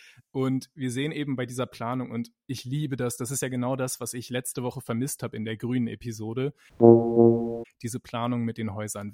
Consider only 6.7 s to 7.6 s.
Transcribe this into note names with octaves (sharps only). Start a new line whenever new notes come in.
A#2
A#2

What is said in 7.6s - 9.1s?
Diese Planung mit den Häusern.